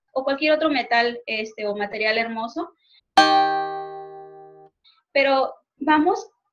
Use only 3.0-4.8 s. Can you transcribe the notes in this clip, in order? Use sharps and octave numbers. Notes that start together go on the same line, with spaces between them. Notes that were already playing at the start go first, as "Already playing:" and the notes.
D#3 G4 G5